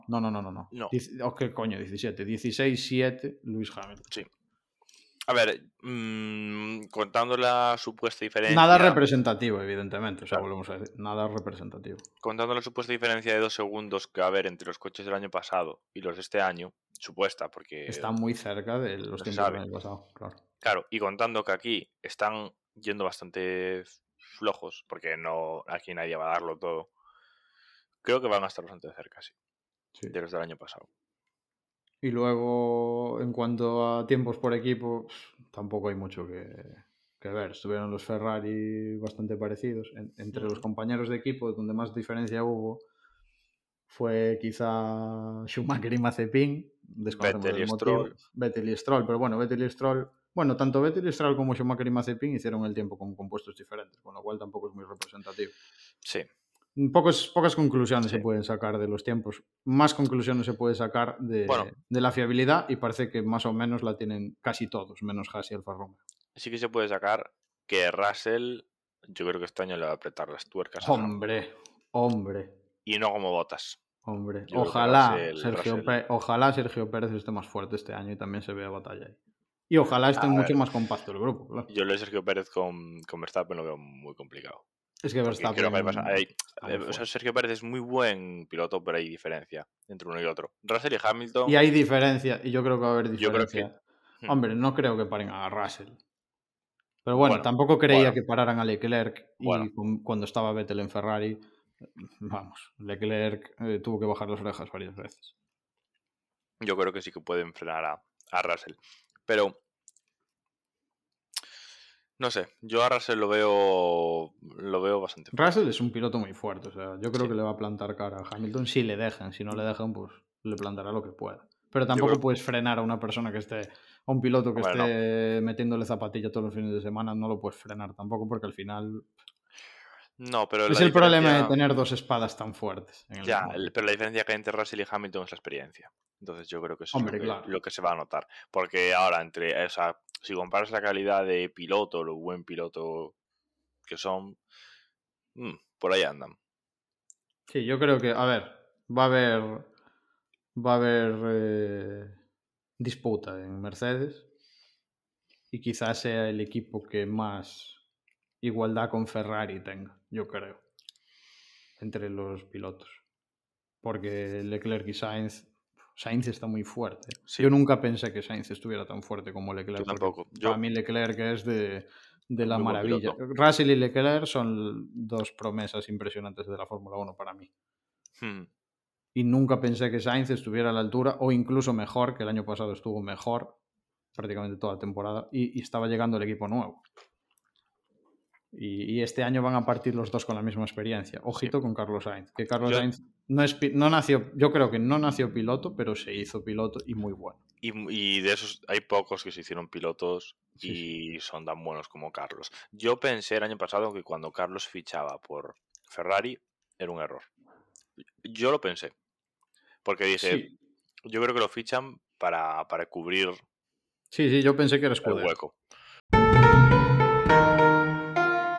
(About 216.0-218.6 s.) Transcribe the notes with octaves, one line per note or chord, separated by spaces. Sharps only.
A2 A4
B2
A4
A#4
C3
C#3 B4
A4
D3
D#3 A#4
A#4
F4